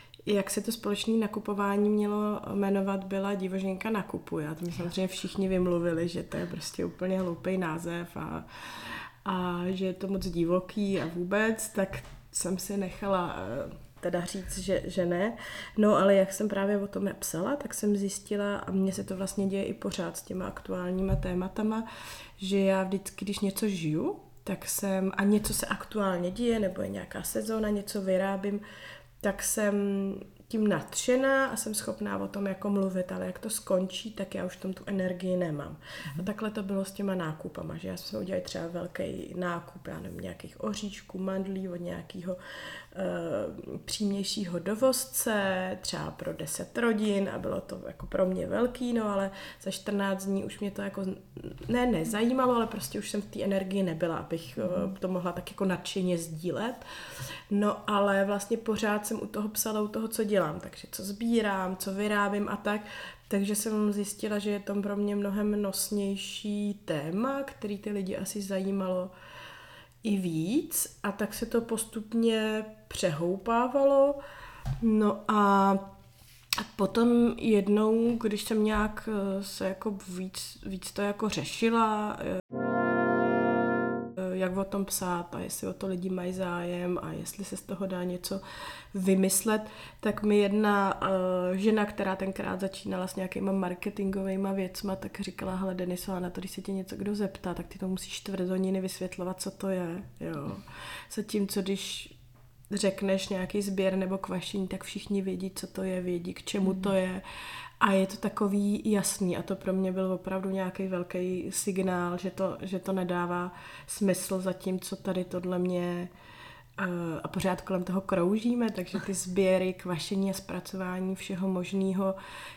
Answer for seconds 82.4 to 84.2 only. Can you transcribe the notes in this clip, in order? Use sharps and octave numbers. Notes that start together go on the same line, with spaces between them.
G2 C3 A#3 F4